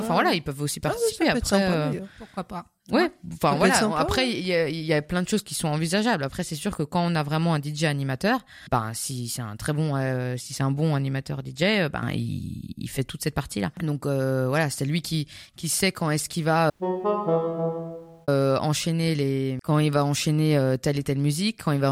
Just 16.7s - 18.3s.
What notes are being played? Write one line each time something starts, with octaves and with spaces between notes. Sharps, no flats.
F#3
G#3
E3
E3